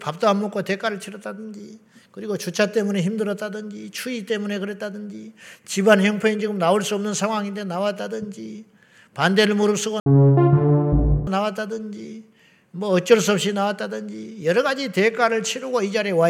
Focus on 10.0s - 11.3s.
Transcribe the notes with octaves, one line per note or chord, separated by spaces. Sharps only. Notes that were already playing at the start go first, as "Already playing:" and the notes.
C#3
F4
D3
A1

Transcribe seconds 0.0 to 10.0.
밥도 안 먹고 대가를 치렀다든지 그리고 주차 때문에 힘들었다든지 추위 때문에 그랬다든지 집안 형편이 지금 나올 수 없는 상황인데 나왔다든지 반대를 무릅쓰고